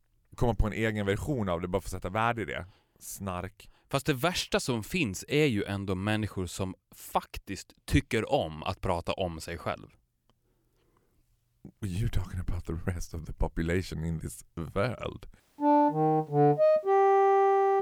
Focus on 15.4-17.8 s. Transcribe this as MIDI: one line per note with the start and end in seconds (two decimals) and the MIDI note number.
15.61 15.88 62
15.90 16.19 51
16.29 16.51 50
16.59 16.75 75
16.85 17.79 67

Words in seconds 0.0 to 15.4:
komma på en egen version av det, bara för att sätta värde i det. Snark. Fast det värsta som finns är ju ändå människor som faktiskt tycker om att prata om sig själv. You're talking about the rest of the population in this world.